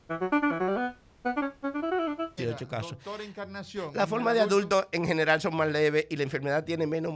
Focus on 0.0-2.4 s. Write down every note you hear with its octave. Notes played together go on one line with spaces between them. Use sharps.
E3
F#3
D4
D4
E3
F#3
G3
B3
B3
D4
C#4
C#4
D4
E4
F#4
E4
D4
E4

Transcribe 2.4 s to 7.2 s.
18 casos. Doctor Encarnación. La forma de adulto- adultos en general son más leves y la enfermedad tiene menos